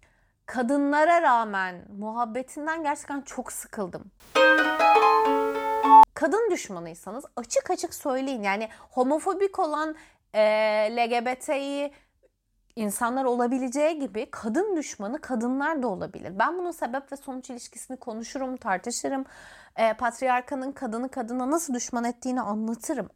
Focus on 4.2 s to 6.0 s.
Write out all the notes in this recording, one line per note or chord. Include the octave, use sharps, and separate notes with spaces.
D#4 C5 D#5
D#5 F#5
D#4
E5 G#5
A4 C#6
G#5 C6
C#4
A4
C#4 A5 C#6